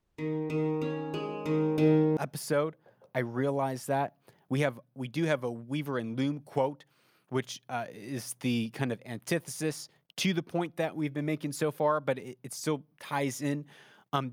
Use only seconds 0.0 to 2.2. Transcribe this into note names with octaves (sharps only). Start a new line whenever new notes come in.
D#3
D#3
C#4
G#3
D#3
D#3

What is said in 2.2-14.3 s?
episode. I realize that we have we do have a Weaver and Loom quote, which uh, is the kind of antithesis to the point that we've been making so far, but it, it still ties in. Um,